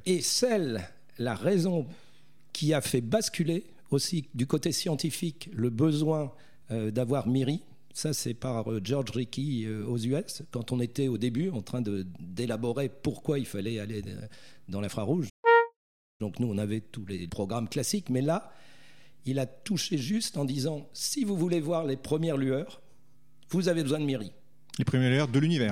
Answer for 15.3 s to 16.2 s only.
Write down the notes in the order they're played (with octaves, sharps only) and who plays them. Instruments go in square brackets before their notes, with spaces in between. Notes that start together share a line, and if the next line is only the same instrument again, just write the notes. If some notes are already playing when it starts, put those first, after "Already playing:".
[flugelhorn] A#4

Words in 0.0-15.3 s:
Et celle, la raison qui a fait basculer aussi du côté scientifique le besoin euh, d'avoir MIRI, ça c'est par euh, George Rickey euh, aux US, quand on était au début en train d'élaborer pourquoi il fallait aller dans l'infrarouge.